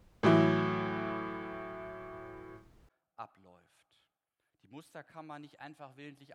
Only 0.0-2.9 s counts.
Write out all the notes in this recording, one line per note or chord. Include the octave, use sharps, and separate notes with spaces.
A2 E3 F#3 E4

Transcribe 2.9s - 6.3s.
abläuft. Die Muster kann man nicht einfach willentlich